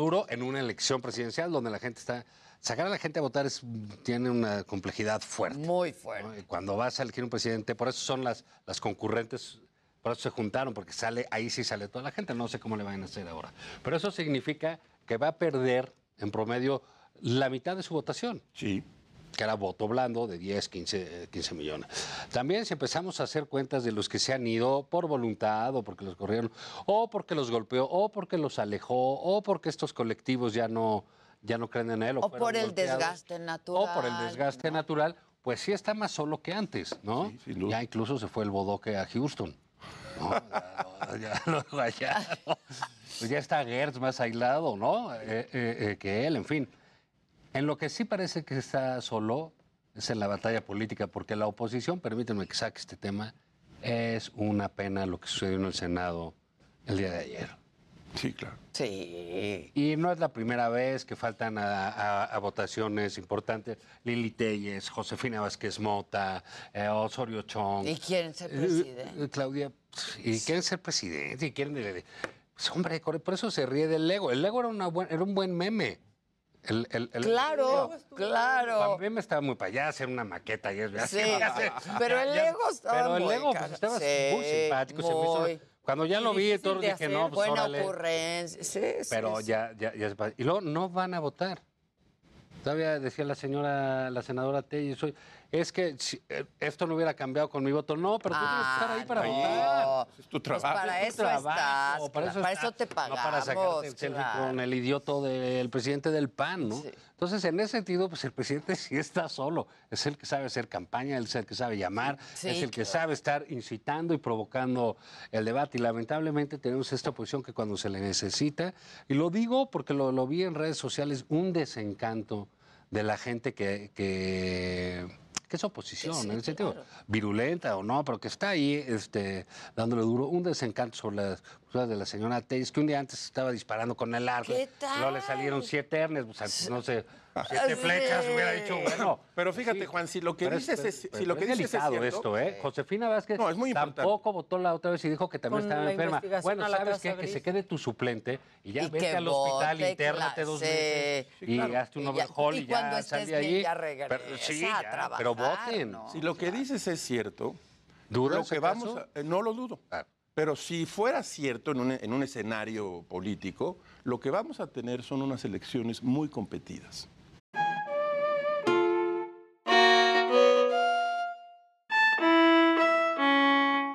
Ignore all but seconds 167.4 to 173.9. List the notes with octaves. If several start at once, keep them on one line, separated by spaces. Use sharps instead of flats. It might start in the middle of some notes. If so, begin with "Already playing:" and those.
G#5
D5
F4 A4
A#3 F#4
B3 C#5
F5
A5
E4
E5
C#4